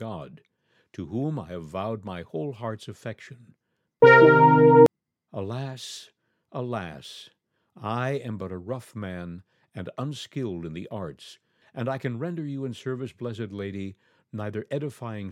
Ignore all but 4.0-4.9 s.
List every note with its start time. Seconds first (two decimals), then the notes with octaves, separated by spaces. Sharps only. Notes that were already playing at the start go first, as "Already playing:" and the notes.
4.02 C3 A#4
4.21 D#3